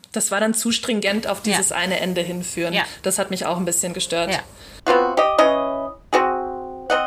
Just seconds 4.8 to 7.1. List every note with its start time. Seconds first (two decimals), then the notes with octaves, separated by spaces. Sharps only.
4.87 B3 C4 F4 F#4
5.17 G4 D#5
5.38 E3 C#4 D#5
6.13 C4 F#4 G#4
6.90 C4 D#5 F#5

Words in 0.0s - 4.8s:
das war dann zu stringent auf dieses eine Ende hinführen. Das hat mich auch ein bisschen gestört.